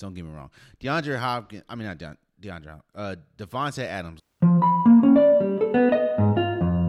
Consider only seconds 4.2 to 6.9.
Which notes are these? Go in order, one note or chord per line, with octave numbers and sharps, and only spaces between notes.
F3
B5
A#3
C#4
D5
G3
A4
B3
D#5
G#2
F4
F2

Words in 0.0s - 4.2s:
Don't get me wrong. DeAndre Hopkins, I mean not De- DeAndre, uh, Davante Adams.